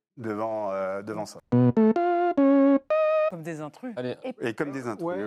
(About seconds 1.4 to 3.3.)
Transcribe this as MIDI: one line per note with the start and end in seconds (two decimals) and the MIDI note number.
1.52 1.70 47
1.77 1.91 57
1.96 2.31 65
2.38 2.76 61
2.90 3.28 75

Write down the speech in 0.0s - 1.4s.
devant, euh, devant ça.